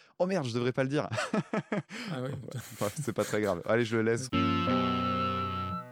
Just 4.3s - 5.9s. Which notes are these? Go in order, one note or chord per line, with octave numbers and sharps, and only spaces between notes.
G2 F3 A#3 C#4 E6
F#2 B2 G4 C5